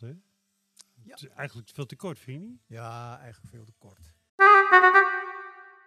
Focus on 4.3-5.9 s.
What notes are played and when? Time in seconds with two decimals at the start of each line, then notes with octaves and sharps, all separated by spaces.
4.41 G4
4.47 G#4
4.55 G4
4.72 F#4
4.83 F#4
4.94 G4